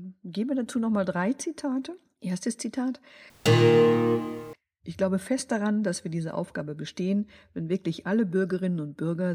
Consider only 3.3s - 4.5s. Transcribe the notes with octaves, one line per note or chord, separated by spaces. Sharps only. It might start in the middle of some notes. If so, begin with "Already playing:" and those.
A#2 D#3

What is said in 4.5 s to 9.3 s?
Ich glaube fest daran, dass wir diese Aufgabe bestehen, wenn wirklich alle Bürgerinnen und Bürger